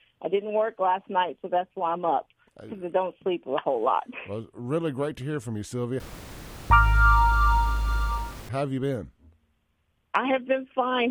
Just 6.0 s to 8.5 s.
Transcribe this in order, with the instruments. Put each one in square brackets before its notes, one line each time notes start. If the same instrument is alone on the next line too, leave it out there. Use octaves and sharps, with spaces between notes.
[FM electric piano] G#1 A#5 D6 F6